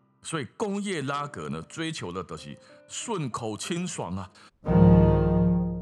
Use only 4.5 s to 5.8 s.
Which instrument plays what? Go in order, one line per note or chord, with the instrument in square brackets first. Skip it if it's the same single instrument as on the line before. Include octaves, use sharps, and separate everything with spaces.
[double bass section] C2 G#2 D#3 F3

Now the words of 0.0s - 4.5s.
所以工业拉格呢，追求的都是顺口清爽啊，